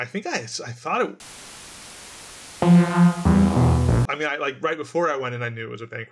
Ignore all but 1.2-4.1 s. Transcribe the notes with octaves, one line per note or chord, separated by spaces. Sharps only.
F3
E2 G3
B2
A#1